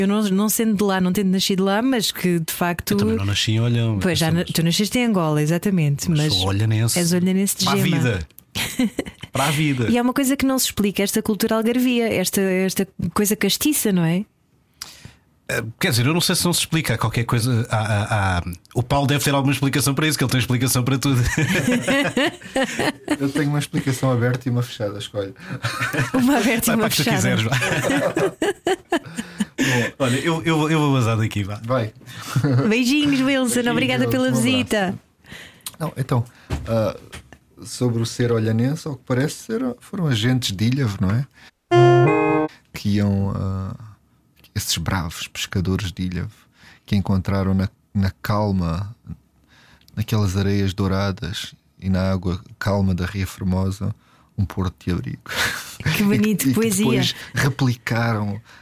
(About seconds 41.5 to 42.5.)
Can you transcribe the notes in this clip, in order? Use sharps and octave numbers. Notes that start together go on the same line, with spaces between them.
C3 F4
D#3 G#4